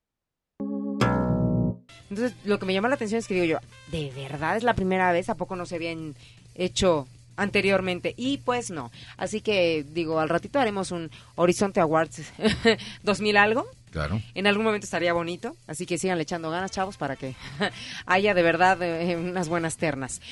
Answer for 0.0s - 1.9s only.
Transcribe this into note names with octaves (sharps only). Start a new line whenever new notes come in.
G#3 C#4
B1
A#2 D#3 E3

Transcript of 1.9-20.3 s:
Entonces, lo que me llama la atención es que digo yo, ¿de verdad es la primera vez? ¿A poco no se habían hecho anteriormente? Y pues no. Así que, digo, al ratito haremos un Horizonte Awards 2000 algo. En algún momento estaría bonito, así que sigan echando ganas, chavos, para que haya de verdad eh, unas buenas ternas.